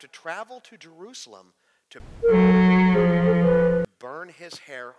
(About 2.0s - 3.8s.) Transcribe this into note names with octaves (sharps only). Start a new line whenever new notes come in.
A#4
F#3 A4
F3 G#4
A4
B4